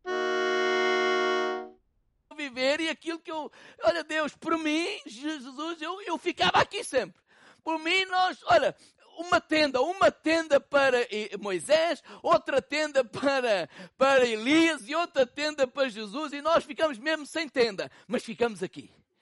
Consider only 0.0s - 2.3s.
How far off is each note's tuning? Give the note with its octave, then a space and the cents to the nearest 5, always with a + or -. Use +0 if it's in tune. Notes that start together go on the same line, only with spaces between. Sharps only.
A#3 +0 D#4 +0 F#4 +0